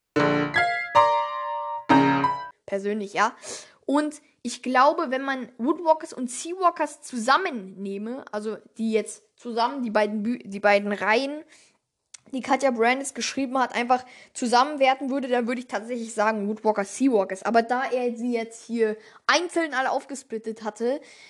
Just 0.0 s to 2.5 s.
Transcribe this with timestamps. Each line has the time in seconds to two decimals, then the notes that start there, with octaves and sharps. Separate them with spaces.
0.16 A#1 D3
0.54 F5 G#6 B6
0.95 D5 A#5 C6 D6
1.89 A#1 C#3 A#5 G6
2.24 B5